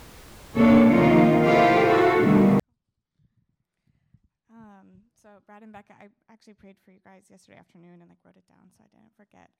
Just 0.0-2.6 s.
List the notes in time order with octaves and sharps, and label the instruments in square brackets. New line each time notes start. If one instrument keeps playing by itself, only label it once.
[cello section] D#2 C3 A#3 D4 A4 C#5
C3 D#3 F3 A#3 D#4 F4
E4 F4 G4 A4 C5 F5
F#4 A4
B2 D3 D#3 G3 A3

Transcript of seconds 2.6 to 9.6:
Um, so Brad and Becca, I actually prayed for you guys yesterday afternoon and like wrote it down so I didn't forget.